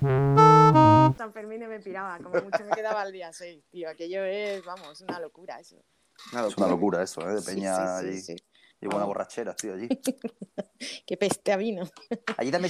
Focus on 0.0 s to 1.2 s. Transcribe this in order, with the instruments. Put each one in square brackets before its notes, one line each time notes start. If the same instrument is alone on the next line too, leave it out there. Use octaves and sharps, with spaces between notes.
[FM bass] C#3
C3
C#3
[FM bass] D#3 [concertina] A4
[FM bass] C3 [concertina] D#4
[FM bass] A2
C3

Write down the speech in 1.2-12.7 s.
Sanfermines me piraba. Como mucho me quedaba al día 6, tío. Aquello es, vamos, una locura eso. Es una locura eso, ¿eh? De Peña Sí, sí, allí. sí, sí. Y buena borrachera, tío, allí. Qué peste a vino. ¿Allí también